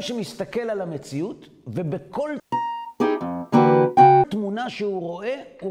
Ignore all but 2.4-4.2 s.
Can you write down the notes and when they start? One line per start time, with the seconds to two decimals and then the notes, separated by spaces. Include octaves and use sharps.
2.52 A#5
3.00 D#4 E4 G4 G#4
3.21 F2
3.52 D3 E3 A#3 F#4 G4 B4
3.97 C#3 F#4 G5